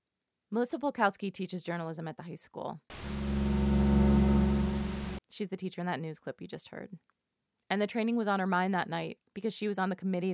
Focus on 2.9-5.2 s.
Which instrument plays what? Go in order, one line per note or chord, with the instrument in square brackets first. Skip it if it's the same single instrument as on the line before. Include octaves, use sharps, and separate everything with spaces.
[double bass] C#2 F#3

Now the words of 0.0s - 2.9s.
Melissa Falkowski teaches journalism at the high school.